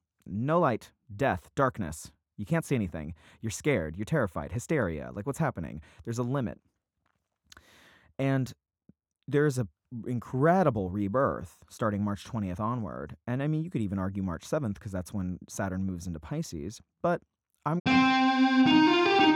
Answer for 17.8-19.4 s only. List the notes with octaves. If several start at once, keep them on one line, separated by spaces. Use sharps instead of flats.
C4
D#4
F4
G4
D#4